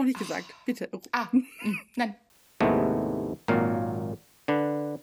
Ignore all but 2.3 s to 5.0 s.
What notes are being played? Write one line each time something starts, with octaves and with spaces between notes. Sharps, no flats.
D#2 A2 C3 G#3 A3 B3
G#1 A#2 F#3 A#3 F5
D3 D4 B4